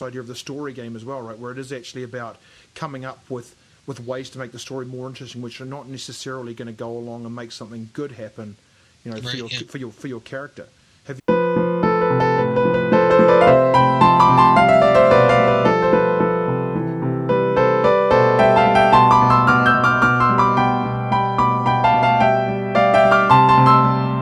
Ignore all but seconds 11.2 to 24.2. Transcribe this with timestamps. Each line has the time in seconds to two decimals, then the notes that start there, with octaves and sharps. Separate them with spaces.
11.28 F3 B4
11.56 F3
11.83 F3 A4
12.01 B4
12.10 C3
12.20 A4
12.37 A2 B4
12.56 B4
12.65 F3
12.74 B4
12.92 F3 A4 C5
13.10 A4 C5
13.19 F3
13.28 B4 D5
13.41 F5
13.46 C3 C5 E5
13.74 C3 G5 B5
14.01 F3 A5 C6
14.20 B5 D6
14.29 C3
14.37 A5 C6
14.56 G3 F5
14.69 E5
14.82 G3 D5
14.95 C5 E5
15.10 B2 B4 D5
15.29 D5 F5
15.39 G3
15.48 B4
15.65 F3 A4
15.82 C5
15.93 F3 B4
16.20 F3 A4
16.48 C3
16.75 E3
17.02 C3
17.29 G3 B4
17.56 C3 A4 C5
17.83 G3 B4 D5
18.11 B2 A4 C5
18.39 G3 E5 G5
18.56 F5 A5
18.65 G3
18.75 E5 G5
18.93 B2 A5 C6
19.11 B5 D6
19.21 B2
19.30 C6 E6
19.47 B2 D6 F6
19.66 E6 G6
19.75 B2
19.84 D6 F6
20.02 B2 D6 F6
20.20 C6 E6
20.29 G3
20.38 B5 D6
20.57 B2 G5 B5
20.84 B2
21.11 G3 G5 B5
21.38 B2 B5 D6
21.66 B2 G5 B5
21.84 F5 A5
21.93 B2
22.03 F5 A5
22.20 G3 E5 G5
22.48 G3
22.75 G3 D5 F5
22.94 E5 G5
23.03 G3
23.11 D6 F6
23.30 C3 A5 C6
23.49 A5 C6
23.58 C3
23.66 C6 E6
23.85 G3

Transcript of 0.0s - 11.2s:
idea of the story game as well, right? Where it is actually about coming up with with ways to make the story more interesting, which are not necessarily going to go along and make something good happen, you know, for your yeah. for your for your character. Have